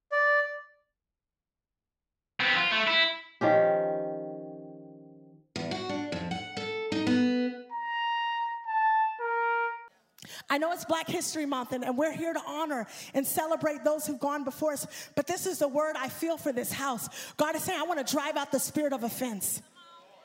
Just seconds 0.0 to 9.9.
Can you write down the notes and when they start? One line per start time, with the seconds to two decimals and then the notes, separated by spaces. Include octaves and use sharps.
0.12 D5
2.40 B3 C4
2.56 F4
2.71 A3
2.87 E4
3.41 D#3 F3 C#4 G4
5.56 E2
5.71 F#4
5.89 D4
6.12 F2
6.31 F#5
6.57 A4
6.92 D#4
7.07 B3
7.72 A#5
8.67 A5
9.21 A#4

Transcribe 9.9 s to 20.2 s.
I know it's Black History Month and, and, we're here to honor and celebrate those who've gone before us, but this is the word I feel for this house. God is saying, I want to drive out the spirit of offense.